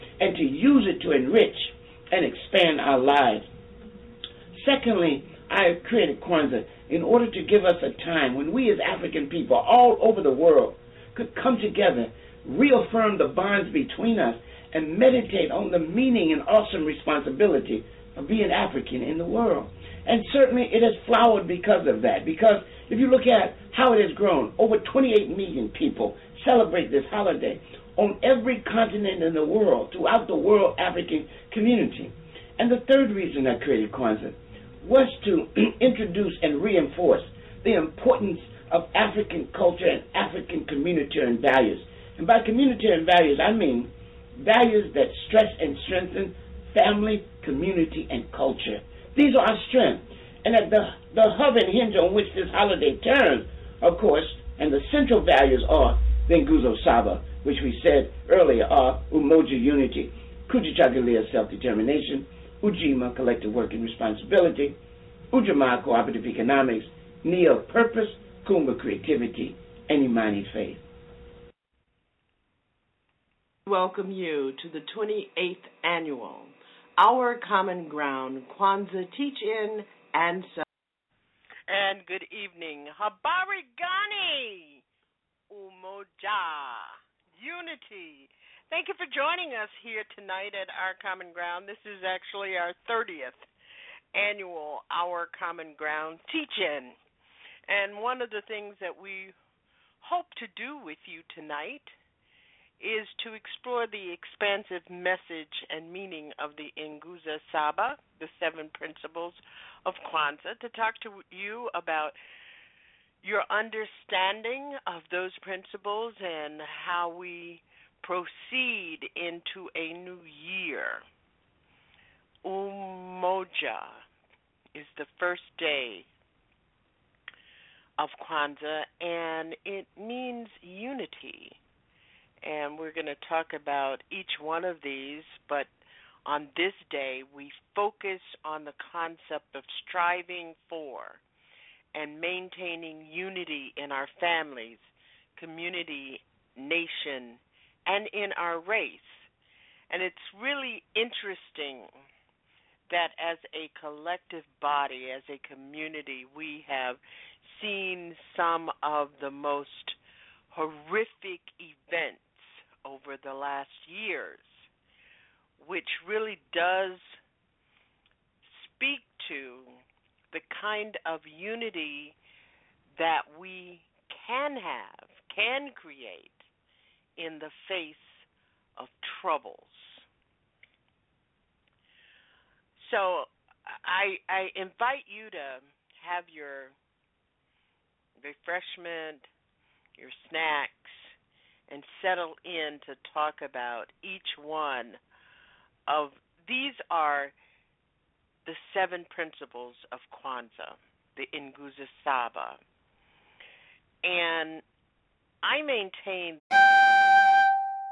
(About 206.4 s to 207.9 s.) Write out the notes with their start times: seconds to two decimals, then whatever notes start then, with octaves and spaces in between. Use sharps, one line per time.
206.52 G5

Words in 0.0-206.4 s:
and to use it to enrich and expand our lives. Secondly, I have created Kwanzaa in order to give us a time when we as African people all over the world could come together, reaffirm the bonds between us, and meditate on the meaning and awesome responsibility of being African in the world. And certainly it has flowered because of that. Because if you look at how it has grown, over 28 million people celebrate this holiday on every continent in the world, throughout the world African community. And the third reason I created Kwanzaa was to introduce and reinforce the importance of African culture and African community and values. And by community and values, I mean values that stress and strengthen family, community, and culture. These are our strengths. And at the, the hub and hinge on which this holiday turns, of course, and the central values are the Saba, which we said earlier are Umoja Unity, Kujichagulia Self-Determination, Ujima Collective Work and Responsibility, Ujamaa Cooperative Economics, Nia Purpose, Kuumba Creativity, and Imani Faith welcome you to the 28th annual Our Common Ground Kwanzaa Teach In and so. And good evening. Habari Gani Umoja Unity. Thank you for joining us here tonight at Our Common Ground. This is actually our 30th annual Our Common Ground Teach In. And one of the things that we hope to do with you tonight is to explore the expansive message and meaning of the Nguzo Saba, the seven principles of Kwanzaa, to talk to you about your understanding of those principles and how we proceed into a new year. Umoja is the first day of Kwanzaa, and it means unity and we're going to talk about each one of these, but on this day we focus on the concept of striving for and maintaining unity in our families, community, nation, and in our race. And it's really interesting that as a collective body, as a community, we have seen some of the most horrific events over the last years, which really does speak to the kind of unity that we can have, can create in the face of troubles. So I I invite you to have your refreshment, your snacks, and settle in to talk about each one of these are the seven principles of Kwanzaa, the Nguzo Saba. And I maintain